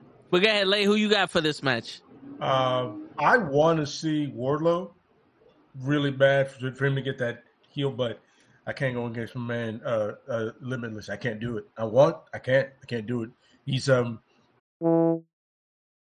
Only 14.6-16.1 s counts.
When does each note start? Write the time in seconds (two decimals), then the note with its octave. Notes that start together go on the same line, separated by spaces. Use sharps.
14.82 E3